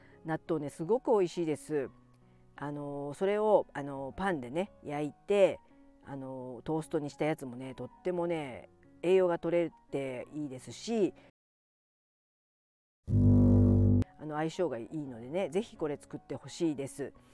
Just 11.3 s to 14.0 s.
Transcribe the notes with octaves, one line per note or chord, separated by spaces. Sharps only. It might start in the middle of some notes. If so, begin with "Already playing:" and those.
G1